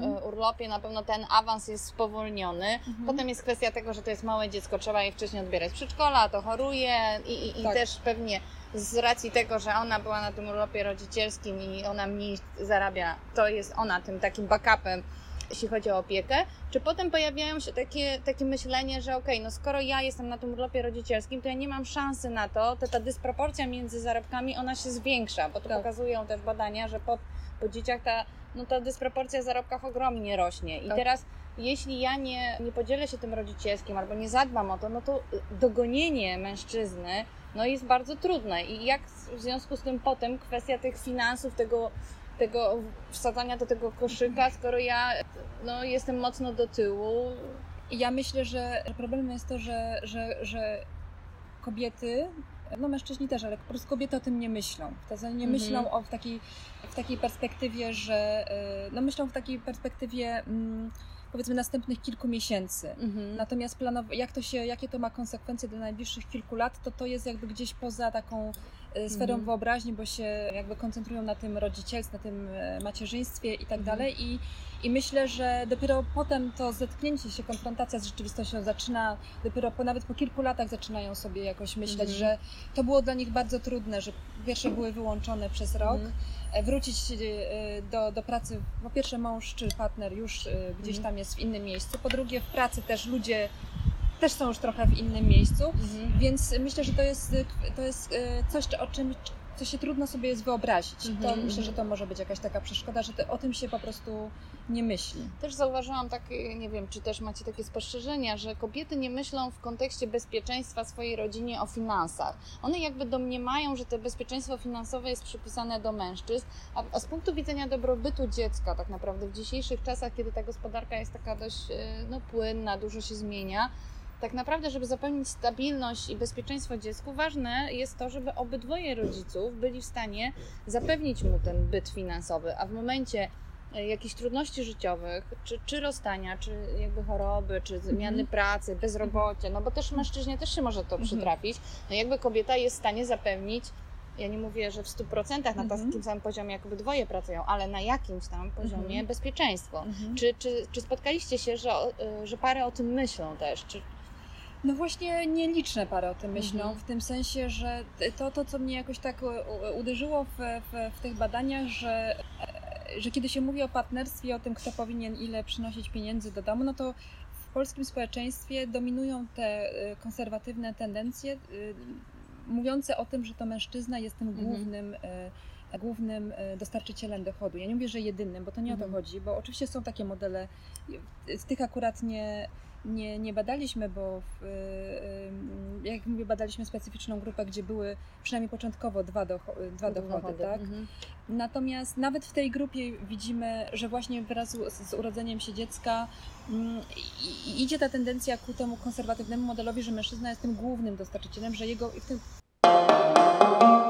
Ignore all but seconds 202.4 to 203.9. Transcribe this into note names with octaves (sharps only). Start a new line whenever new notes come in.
F3
D#3
F3
G#3
A#3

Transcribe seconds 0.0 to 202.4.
Y, urlopie, na pewno ten awans jest spowolniony. Mhm. Potem jest kwestia tego, że to jest małe dziecko, trzeba je wcześniej odbierać przedszkola, to choruje i, i, i tak. też pewnie z racji tego, że ona była na tym urlopie rodzicielskim i ona mniej zarabia, to jest ona tym takim backupem jeśli chodzi o opiekę, czy potem pojawiają się takie, takie myślenie, że okej, okay, no skoro ja jestem na tym urlopie rodzicielskim, to ja nie mam szansy na to, to ta dysproporcja między zarobkami, ona się zwiększa, bo to tak. pokazują też badania, że po, po dzieciach ta, no ta dysproporcja w zarobkach ogromnie rośnie. I tak. teraz jeśli ja nie, nie podzielę się tym rodzicielskim albo nie zadbam o to, no to dogonienie mężczyzny no jest bardzo trudne. I jak w związku z tym potem kwestia tych finansów, tego, tego wsadzania do tego koszyka, skoro ja no, jestem mocno do tyłu. Ja myślę, że problemem jest to, że, że, że kobiety no mężczyźni też, ale po prostu kobiety o tym nie myślą. To nie mhm. myślą o, w, takiej, w takiej perspektywie, że y, no myślą w takiej perspektywie mm, powiedzmy następnych kilku miesięcy. Mhm. Natomiast planow- jak to się, jakie to ma konsekwencje do najbliższych kilku lat, to to jest jakby gdzieś poza taką sferą mhm. wyobraźni, bo się jakby koncentrują na tym rodzicielstwie, na tym e, macierzyństwie i tak mhm. dalej. I, I myślę, że dopiero potem to zetknięcie się, konfrontacja z rzeczywistością zaczyna, dopiero po, nawet po kilku latach zaczynają sobie jakoś myśleć, mhm. że to było dla nich bardzo trudne, że pierwsze były wyłączone przez rok. Mhm E, wrócić e, do, do pracy, po pierwsze mąż czy partner już e, gdzieś mhm. tam jest w innym miejscu, po drugie w pracy też ludzie też są już trochę w innym miejscu, mhm. więc myślę, że to jest, to jest coś, o czym co się trudno sobie jest wyobrazić. Mm -hmm. To mhm, myślę, że to może być jakaś taka przeszkoda, że o tym się po prostu nie myśli. Też zauważyłam takie, nie wiem, czy też macie takie spostrzeżenia, że kobiety nie myślą w kontekście bezpieczeństwa swojej rodzinie o finansach. One jakby domniemają, że to bezpieczeństwo finansowe jest przypisane do mężczyzn, a, a z punktu widzenia dobrobytu dziecka, tak naprawdę w dzisiejszych czasach, kiedy ta gospodarka jest taka dość no, płynna, dużo się zmienia, tak naprawdę, żeby zapewnić stabilność i bezpieczeństwo dziecku, ważne jest to, żeby obydwoje rodziców byli w stanie zapewnić mu ten byt finansowy, a w momencie e, jakichś trudności życiowych, czy, czy rozstania, czy jakby choroby, czy zmiany mhm. pracy, bezrobocie, no bo też mężczyźnie też się może to mhm. przytrafić, no jakby kobieta jest w stanie zapewnić ja nie mówię, że w 100% na mhm. takim samym poziomie, jak obydwoje pracują, ale na jakimś tam poziomie mhm. bezpieczeństwo. Mhm. Czy, czy, czy spotkaliście się, że, e, że pary o tym myślą też? Czy, no właśnie nieliczne pary o tym myślą, mhm. w tym sensie, że to, to co mnie jakoś tak uderzyło w, w, w tych badaniach, że, że kiedy się mówi o partnerstwie, o tym, kto powinien ile przynosić pieniędzy do domu, no to w polskim społeczeństwie dominują te y, konserwatywne tendencje y, mówiące o tym, że to mężczyzna jest tym mhm. głównym głównym dostarczycielem dochodu. Ja nie mówię, że jedynym, bo to nie mhm. o to mhm. chodzi, bo oczywiście są takie modele, z tych akurat nie, nie, nie badaliśmy, bo w, y, y, jak mówię, badaliśmy specyficzną grupę, gdzie były przynajmniej początkowo dwa, do, dwa dochody, dochody. Tak? Mhm. Natomiast nawet w tej grupie widzimy, że właśnie wraz z, urodzeniem się dziecka mm, idzie ta tendencja ku temu konserwatywnemu modelowi, że mężczyzna jest tym głównym dostarczycielem, że jego,